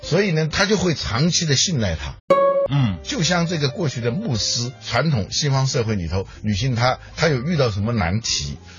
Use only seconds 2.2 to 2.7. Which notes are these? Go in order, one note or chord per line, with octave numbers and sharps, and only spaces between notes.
C#5